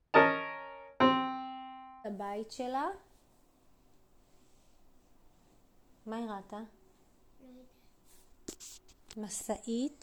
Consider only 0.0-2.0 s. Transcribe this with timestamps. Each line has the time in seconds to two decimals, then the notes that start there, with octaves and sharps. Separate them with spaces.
0.14 C#4 A#4 D#5 A5
1.00 C4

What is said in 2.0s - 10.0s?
הבית שלה מה היא ראתה? משאית